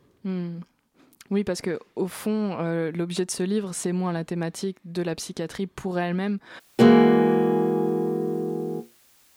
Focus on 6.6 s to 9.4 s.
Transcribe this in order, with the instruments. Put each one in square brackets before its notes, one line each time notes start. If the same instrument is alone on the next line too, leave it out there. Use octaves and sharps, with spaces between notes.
[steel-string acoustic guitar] E3 G#3 A#3 F#4